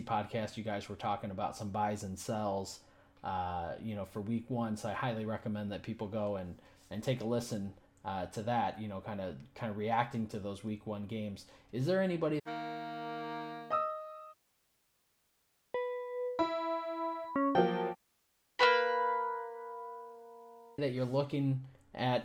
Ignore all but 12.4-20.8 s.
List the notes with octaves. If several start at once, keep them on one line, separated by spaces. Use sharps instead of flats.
D#3 A#3
D#5 D#6 E6
B4
E4 B5
C#4
F3 F#3 A#3 G5
A#3 B3 B4 B5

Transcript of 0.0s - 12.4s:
podcast. You guys were talking about some buys and sells, uh, you know, for week one. So I highly recommend that people go and and take a listen uh, to that. You know, kind of kind of reacting to those week one games. Is there anybody